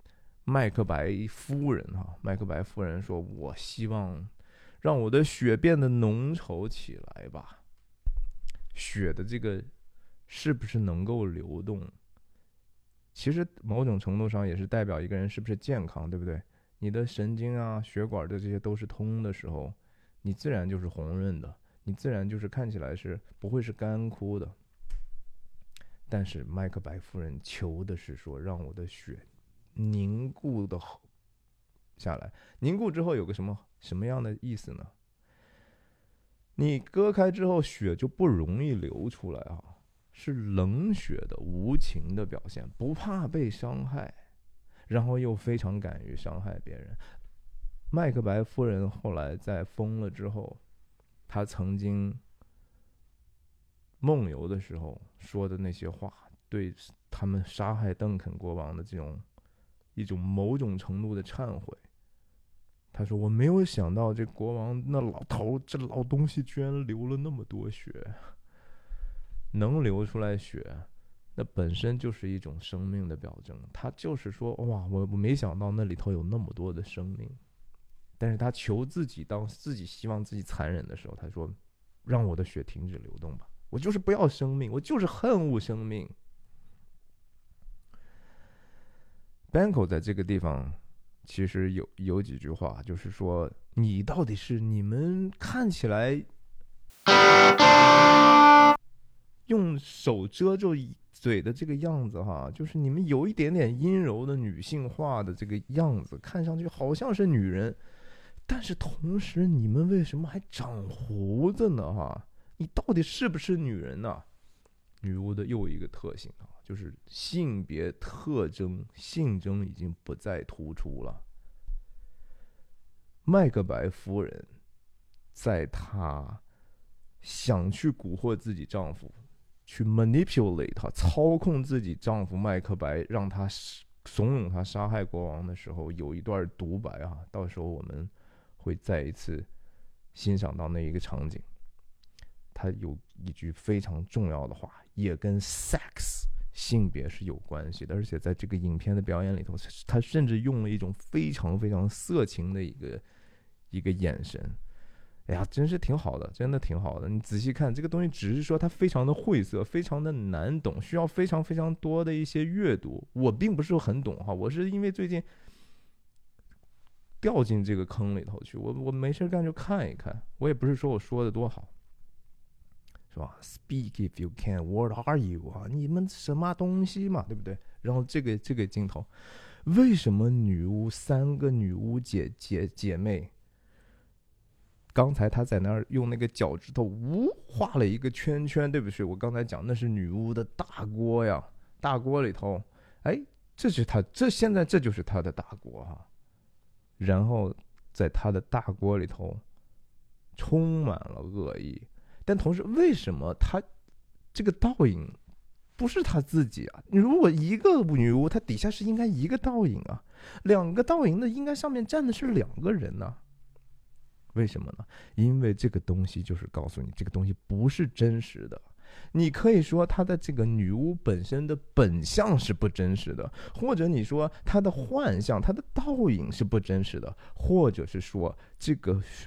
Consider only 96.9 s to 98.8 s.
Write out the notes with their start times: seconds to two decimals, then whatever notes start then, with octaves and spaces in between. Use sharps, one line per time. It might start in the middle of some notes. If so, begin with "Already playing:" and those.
97.08 G3 B3
97.60 D4 C5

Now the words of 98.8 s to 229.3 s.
用手遮住嘴的这个样子，哈，就是你们有一点点阴柔的女性化的这个样子，看上去好像是女人，但是同时你们为什么还长胡子呢？哈，你到底是不是女人呢？女巫的又一个特性啊，就是性别特征性征已经不再突出了。麦克白夫人，在她想去蛊惑自己丈夫，去 manipulate 她，操控自己丈夫麦克白，让他 怂恿他杀害国王的时候，有一段独白啊，到时候我们会再一次欣赏到那一个场景。他有一句非常重要的话，也跟 sex 性别是有关系的，而且在这个影片的表演里头，他甚至用了一种非常非常色情的一个。一个眼神，哎呀，真是挺好的，真的挺好的。你仔细看这个东西，只是说它非常的晦涩，非常的难懂，需要非常非常多的一些阅读。我并不是很懂哈，我是因为最近掉进这个坑里头去，我我没事干就看一看。我也不是说我说的多好，是吧？Speak if you can. What are you 啊？你们什么东西嘛？对不对？然后这个这个镜头，为什么女巫三个女巫姐姐姐妹？刚才他在那儿用那个脚趾头呜画了一个圈圈，对不起？我刚才讲那是女巫的大锅呀，大锅里头，哎，这是他这现在这就是他的大锅哈。然后在他的大锅里头充满了恶意，但同时为什么他这个倒影不是他自己啊？如果一个女巫，她底下是应该一个倒影啊，两个倒影的应该上面站的是两个人呢？为什么呢？因为这个东西就是告诉你，这个东西不是真实的。你可以说她的这个女巫本身的本相是不真实的，或者你说她的幻象、她的倒影是不真实的，或者是说这个